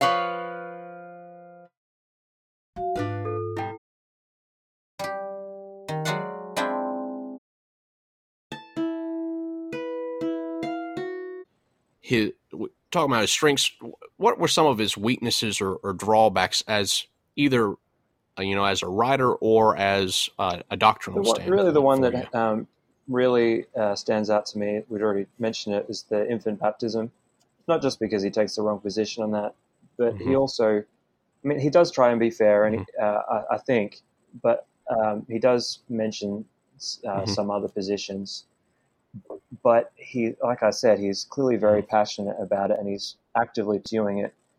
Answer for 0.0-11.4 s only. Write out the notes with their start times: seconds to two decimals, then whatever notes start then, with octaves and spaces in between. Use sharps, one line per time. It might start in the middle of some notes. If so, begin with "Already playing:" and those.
0.01 F3 B4 C#5 F5
2.76 F#3 F#4 F5
2.96 G#2 D4 F4 B4 F5
3.25 A4
3.57 B2 G3 E4 G5
4.99 G3 G4
5.88 D#3
6.05 F#3 G#3 F#4 D5 F5 F#5
6.56 G#3 C4 D4 E4 F4 G5
8.52 A5
8.76 E4
9.73 B4
10.21 E4
10.63 F5
10.97 F#4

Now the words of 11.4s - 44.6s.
his talking about his strengths, what were some of his weaknesses or, or drawbacks as either uh, you know as a writer or as uh, a doctrinal one, really the one that um, really uh, stands out to me we'd already mentioned it is the infant baptism not just because he takes the wrong position on that but mm-hmm. he also i mean he does try and be fair and mm-hmm. uh, I, I, think but um, he does mention uh, mm-hmm. some other positions but he, like I said, he's clearly very mm-hmm. passionate about it and he's actively pursuing it.